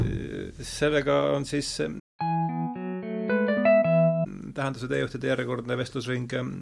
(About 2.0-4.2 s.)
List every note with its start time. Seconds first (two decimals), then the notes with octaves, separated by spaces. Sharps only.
2.21 E3 G#5
2.49 B3
2.76 F#3
3.03 A3
3.29 G#3 B4
3.48 D5
3.57 B3
3.65 E5
3.84 E3 E5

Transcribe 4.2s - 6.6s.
Tähenduse teejuhtide järjekordne vestlusring